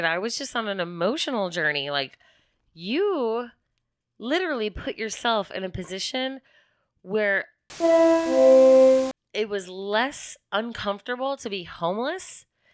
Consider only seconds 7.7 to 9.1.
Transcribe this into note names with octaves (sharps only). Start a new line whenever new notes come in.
E4
C4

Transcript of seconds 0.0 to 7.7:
I was just on an emotional journey. Like, you literally put yourself in a position where